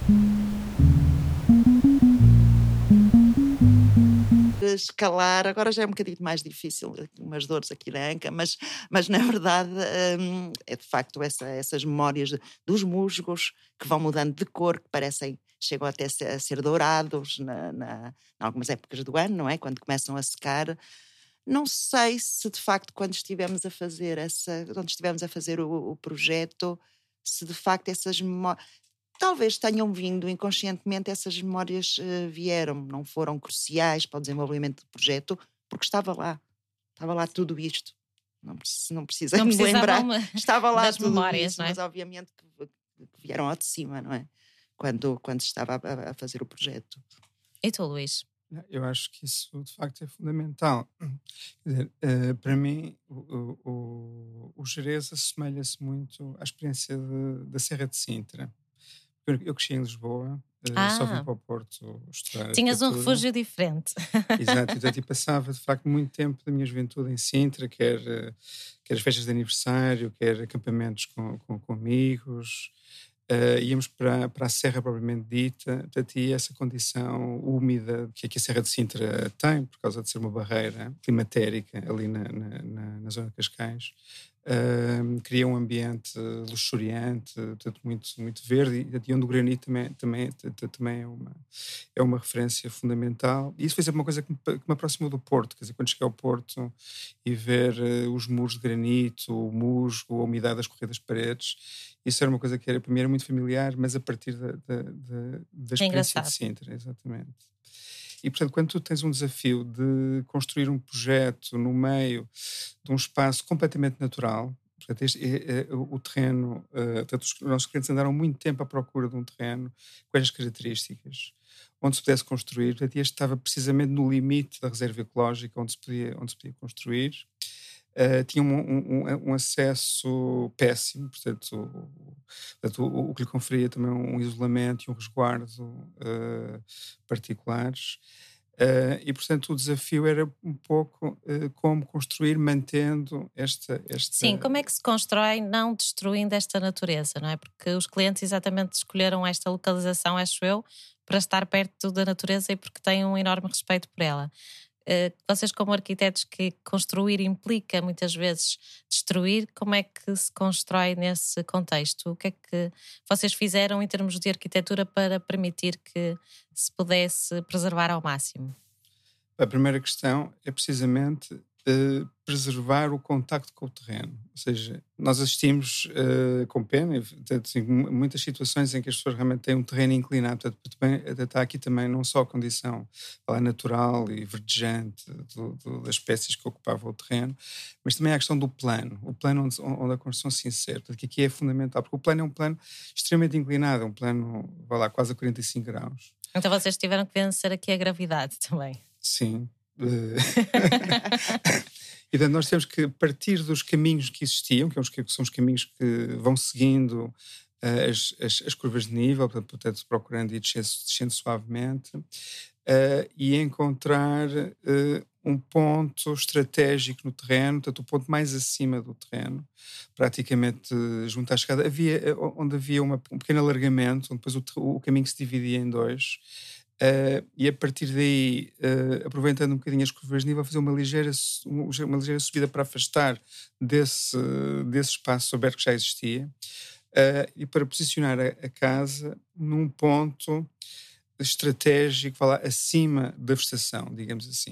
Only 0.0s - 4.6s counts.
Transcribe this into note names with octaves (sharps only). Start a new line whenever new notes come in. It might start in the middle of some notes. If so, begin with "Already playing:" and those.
Already playing: B1
G#3
E1 D#2 C#3
A#3
B3
C#4
B3
A#1 A#2
G#3
A#3
C#4
G#1 G#2 B3
A#3
A#3